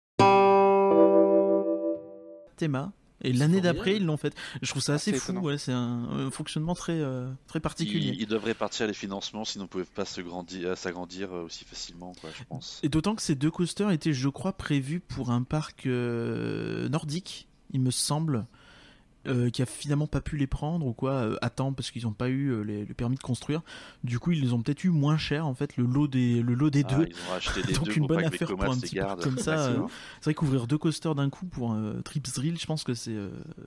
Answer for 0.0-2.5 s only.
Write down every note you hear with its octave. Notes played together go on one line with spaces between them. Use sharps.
G3
E4 B4 D5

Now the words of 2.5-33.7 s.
de théma. Et l'année d'après, ils l'ont fait. Je trouve ça Ah, assez fou, ouais, c'est un, un fonctionnement très, euh, très particulier. Ils, ils devraient partir les financements, sinon ils ne pouvaient pas euh, s'agrandir euh, aussi facilement, quoi, je pense. Et d'autant que ces deux coasters étaient, je crois, prévus pour un parc euh, nordique, il me semble, euh, qui a finalement pas pu les prendre ou quoi, euh, à temps parce qu'ils n'ont pas eu euh, les- le permis de construire. Du coup, ils les ont peut-être eu moins cher en fait, le lot des, le lot des Ah, deux. ils ont acheté des Donc deux une bonne affaire pour un petit garde. parc comme ça, Bah, c'est euh, vrai. C'est vrai qu'ouvrir deux coasters d'un coup pour un Trips Drill, je pense que c'est.